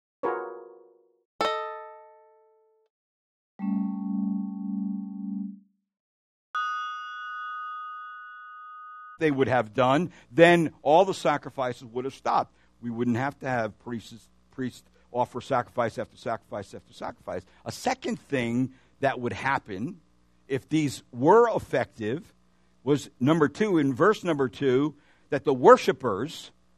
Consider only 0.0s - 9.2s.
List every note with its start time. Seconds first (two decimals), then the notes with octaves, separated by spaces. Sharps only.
0.23 F4 F#4 G#4 A#4 B4 C#5
1.41 A4 D#5
3.59 G3 A3 C#4
6.55 D#6 F#6